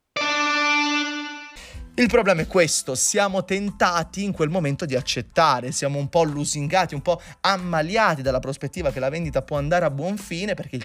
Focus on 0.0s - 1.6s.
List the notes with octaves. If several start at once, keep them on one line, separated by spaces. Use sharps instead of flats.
D4 D5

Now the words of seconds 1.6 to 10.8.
il problema è questo, siamo tentati in quel momento di accettare, siamo un po' lusingati, un po' ammaliati dalla prospettiva che la vendita può andare a buon fine perché il